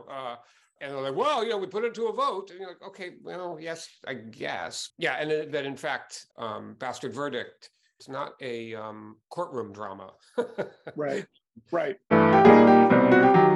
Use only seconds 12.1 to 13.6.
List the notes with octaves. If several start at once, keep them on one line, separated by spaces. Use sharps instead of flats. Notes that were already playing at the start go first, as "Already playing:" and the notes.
Already playing: G2 E3 A3
G4
A#2 G3 A#3 D#4 G#4
G4
C2 B2 G3 C4
F#4
G4
D#3 F#3 G4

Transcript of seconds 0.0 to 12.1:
Uh, and they're like, well, you know, we put it to a vote. And you're like, okay, well, yes, I guess. Yeah. And that in fact, um, Bastard Verdict, it's not a um, courtroom drama. right. Right.